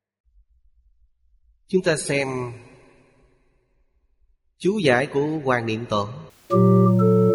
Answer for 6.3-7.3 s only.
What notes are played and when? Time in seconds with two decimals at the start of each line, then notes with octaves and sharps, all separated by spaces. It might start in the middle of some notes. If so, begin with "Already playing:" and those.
6.52 A#2 F#3 G4
7.00 A4